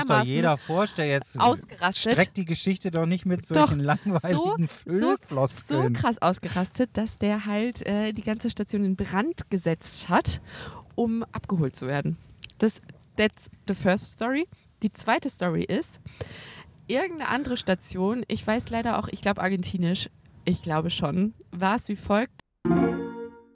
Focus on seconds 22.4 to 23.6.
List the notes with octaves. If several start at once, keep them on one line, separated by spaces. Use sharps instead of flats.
F3
F4
C#4
A#3